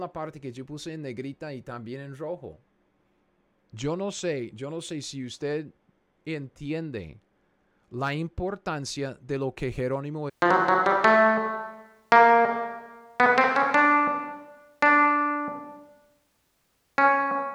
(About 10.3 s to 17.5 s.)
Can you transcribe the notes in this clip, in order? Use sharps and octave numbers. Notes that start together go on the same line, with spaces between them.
F3
F#3
F#3
G3
A3
A#3
B3
C4
C#4
D4
D4
C#4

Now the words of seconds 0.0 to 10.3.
la parte que yo puse en negrita y también en rojo. Yo no sé, yo no sé si usted entiende la importancia de lo que Jerónimo